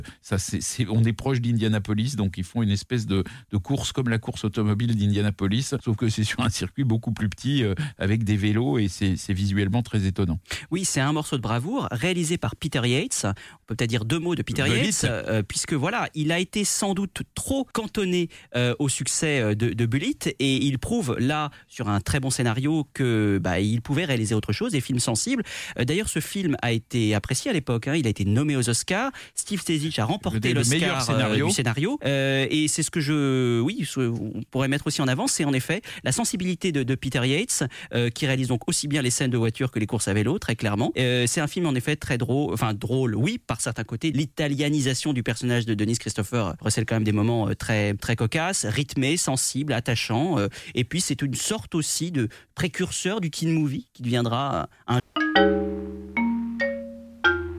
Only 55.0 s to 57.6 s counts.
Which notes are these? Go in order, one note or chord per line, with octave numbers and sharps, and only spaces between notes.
D#4 G#6
D#2 G3 E4 G#4 C#5
A#3
C#5 A#6
E2 F4 F6 G6